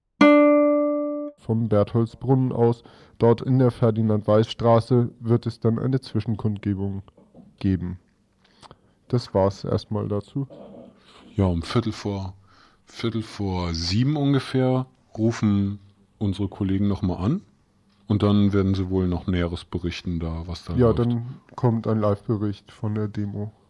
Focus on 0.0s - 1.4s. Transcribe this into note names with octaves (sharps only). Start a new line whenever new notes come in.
D4